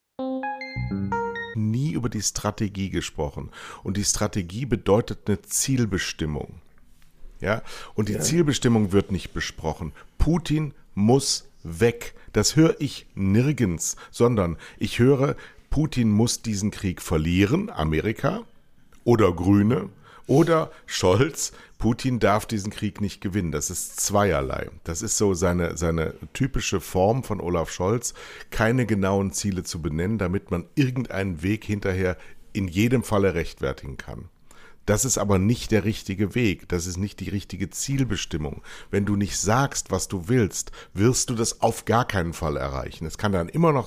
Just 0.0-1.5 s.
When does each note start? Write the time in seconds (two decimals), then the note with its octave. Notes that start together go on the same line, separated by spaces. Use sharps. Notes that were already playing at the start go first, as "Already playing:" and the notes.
0.19 C4
0.43 G#5
0.61 C7
0.76 B1
0.91 G2
1.12 A#4
1.35 A#6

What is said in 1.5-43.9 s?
nie über die Strategie gesprochen und die Strategie bedeutet eine Zielbestimmung. Ja, und die ja. Zielbestimmung wird nicht besprochen. Putin muss weg. Das höre ich nirgends, sondern ich höre, Putin muss diesen Krieg verlieren, Amerika oder Grüne oder Scholz, Putin darf diesen Krieg nicht gewinnen. Das ist zweierlei. Das ist so seine, seine typische Form von Olaf Scholz, keine genauen Ziele zu benennen, damit man irgendeinen Weg hinterher in jedem Falle rechtfertigen kann. Das ist aber nicht der richtige Weg, das ist nicht die richtige Zielbestimmung. Wenn du nicht sagst, was du willst, wirst du das auf gar keinen Fall erreichen. Es kann dann immer noch